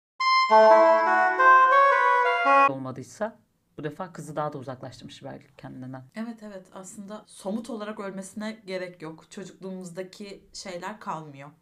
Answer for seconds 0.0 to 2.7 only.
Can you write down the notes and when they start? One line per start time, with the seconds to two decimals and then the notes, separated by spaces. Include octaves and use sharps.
0.20 C6
0.50 A3
0.70 E4
1.06 F#4
1.39 C5
1.72 C#5
1.91 B4
2.25 F5
2.45 C#4